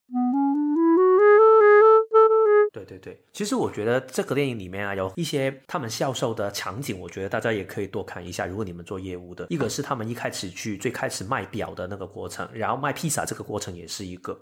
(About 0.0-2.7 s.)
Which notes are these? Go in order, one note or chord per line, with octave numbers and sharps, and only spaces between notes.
B3
C#4
D4
E4
F#4
G#4
A4
G#4
A4
A4
A4
G#4